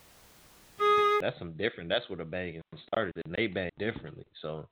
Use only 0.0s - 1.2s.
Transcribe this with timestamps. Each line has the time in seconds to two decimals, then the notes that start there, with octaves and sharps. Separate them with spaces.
0.79 G#4 D#6